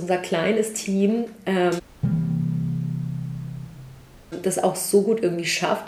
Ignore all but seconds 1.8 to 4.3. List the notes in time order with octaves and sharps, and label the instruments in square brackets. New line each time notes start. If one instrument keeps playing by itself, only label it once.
[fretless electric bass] C3 E3 G3 A#3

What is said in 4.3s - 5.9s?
das auch so gut irgendwie schafft,